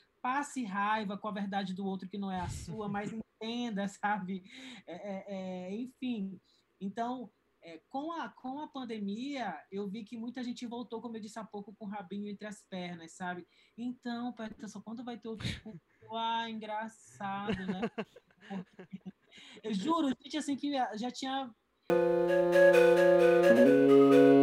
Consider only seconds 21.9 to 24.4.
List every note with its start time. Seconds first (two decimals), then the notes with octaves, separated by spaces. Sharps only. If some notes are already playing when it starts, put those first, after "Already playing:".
Already playing: F3 B4
22.28 C#5
22.53 C#5
22.73 B4
22.97 C#5
23.19 B4
23.43 C#5
23.50 A#2
23.55 B2 C#5
23.65 C#3 B4
23.88 G#4
24.11 B4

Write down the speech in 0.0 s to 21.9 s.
passe raiva com a verdade do outro que não é a sua, mas entenda, sabe? É, é, é, enfim, então é, com, a, com a pandemia, eu vi que muita gente voltou, como eu disse há pouco, com o rabinho entre as pernas, sabe? Então, Peterson, quando vai ter outro? Ah, engraçado, né? Eu juro, gente, assim, que já tinha